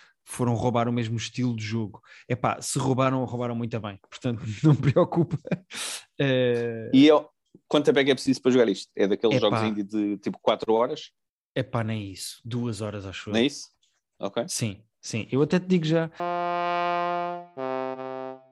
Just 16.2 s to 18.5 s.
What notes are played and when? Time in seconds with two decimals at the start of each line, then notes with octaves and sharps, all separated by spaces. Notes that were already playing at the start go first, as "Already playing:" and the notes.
Already playing: F3
17.58 C3
17.96 C3